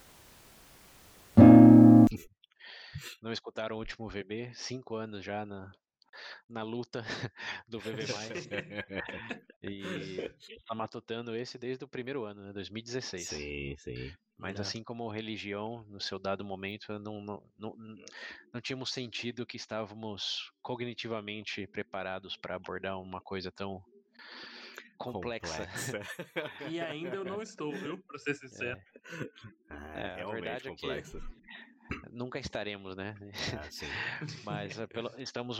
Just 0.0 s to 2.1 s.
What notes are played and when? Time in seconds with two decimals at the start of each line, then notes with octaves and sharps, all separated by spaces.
1.37 A#2 C4 C#4 D#4 F4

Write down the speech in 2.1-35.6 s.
que não escutaram o último VB, cinco anos já na, na luta do VB+. e tá matutando esse desde o primeiro ano, né, 2016. Sim, sim. Mas é. assim como religião, no seu dado momento, não, não, não, não tínhamos sentido que estávamos cognitivamente preparados para abordar uma coisa tão complexa. complexa. e ainda eu não estou, viu? Para ser sincero. É, ah, é a verdade complexa. é que nunca estaremos, né? Ah, Mas é, pelo, estamos